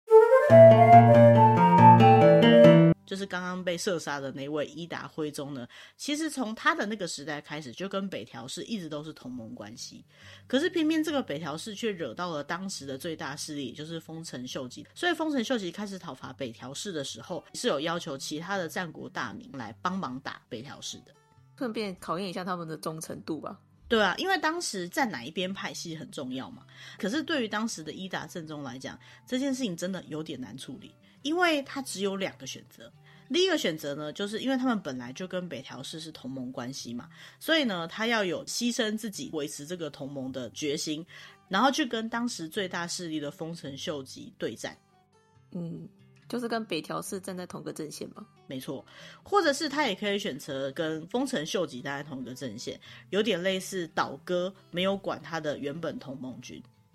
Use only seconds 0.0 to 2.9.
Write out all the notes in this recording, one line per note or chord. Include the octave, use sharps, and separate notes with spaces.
A4
A#4
C5
D5
A#2 E5
A3
F5
A#2
D5
A#2
A3 A5
F3 A#5
A#2 A5
A3 G5
E3 D5
A#3
D5
E3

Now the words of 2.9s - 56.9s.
就是刚刚被射杀的那位伊达辉宗呢，其实从他的那个时代开始，就跟北条氏一直都是同盟关系。可是偏偏这个北条氏却惹到了当时的最大势力，就是丰臣秀吉。所以丰臣秀吉开始讨伐北条氏的时候，是有要求其他的战国大名来帮忙打北条氏的，顺便考验一下他们的忠诚度吧。对啊，因为当时在哪一边派系很重要嘛。可是对于当时的伊达政宗来讲，这件事情真的有点难处理。因为他只有两个选择，第一个选择呢，就是因为他们本来就跟北条氏是同盟关系嘛，所以呢，他要有牺牲自己维持这个同盟的决心，然后去跟当时最大势力的丰臣秀吉对战。嗯，就是跟北条氏站在同个阵线嘛。没错，或者是他也可以选择跟丰臣秀吉站在同一个阵线，有点类似倒戈，没有管他的原本同盟军。